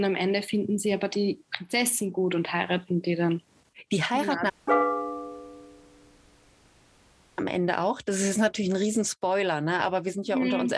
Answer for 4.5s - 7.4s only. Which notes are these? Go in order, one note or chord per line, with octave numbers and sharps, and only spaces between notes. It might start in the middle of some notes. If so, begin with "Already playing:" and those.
D4 G#4 B4 F5 D6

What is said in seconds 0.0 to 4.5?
am Ende finden sie aber die Prinzessin gut und heiraten die dann. Die heiraten ja.